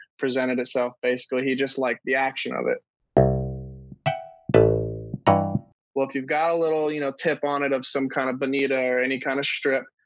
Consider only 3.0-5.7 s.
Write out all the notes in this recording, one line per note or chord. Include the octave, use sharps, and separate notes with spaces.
C2
E5 F#5 G5
A1 B4 A5
G2 E3 D#5 F#5 A#5